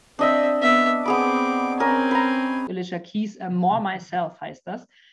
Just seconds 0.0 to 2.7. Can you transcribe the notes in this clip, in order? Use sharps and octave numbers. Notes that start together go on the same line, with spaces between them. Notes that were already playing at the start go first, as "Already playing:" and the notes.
C4 D4 D#5 E5 E6
B3 E5
B3 C4 G#4 B5 D6
C4 C#4 A#4 G#5
B4 A#5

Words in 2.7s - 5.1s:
Alicia Keys, uh, More Myself heißt das.